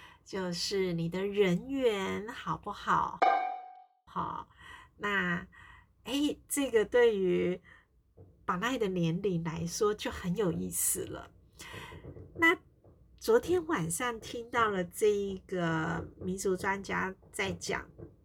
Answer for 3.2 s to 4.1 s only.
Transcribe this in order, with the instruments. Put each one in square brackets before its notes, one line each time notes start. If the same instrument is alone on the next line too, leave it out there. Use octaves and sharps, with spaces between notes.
[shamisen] F#5 G5